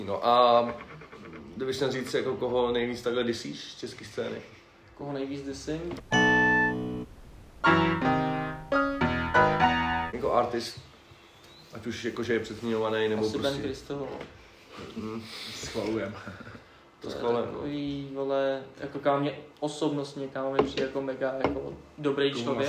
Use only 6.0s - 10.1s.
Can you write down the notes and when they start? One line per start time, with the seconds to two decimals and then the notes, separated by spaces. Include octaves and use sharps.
6.13 B1 F#5 A5
7.64 F#2 E3 E4 A#5 C#6 F6
8.01 C3 D#3
8.72 C#4 D#6 F6
9.01 E2 B2
9.34 G#1 D#3 B4 B5 F#6
9.60 E2 F#5 A#5